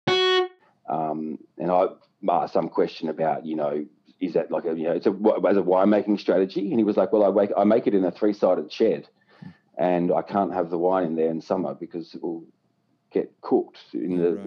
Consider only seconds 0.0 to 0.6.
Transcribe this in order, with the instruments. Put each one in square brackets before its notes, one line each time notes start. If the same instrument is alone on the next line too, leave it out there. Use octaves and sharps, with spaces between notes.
[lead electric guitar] F#4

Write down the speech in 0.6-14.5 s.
um, and I asked some question about you know is that like a you know it's a as a winemaking strategy? And he was like, well, I make I make it in a three sided shed, and I can't have the wine in there in summer because it will get cooked in the right.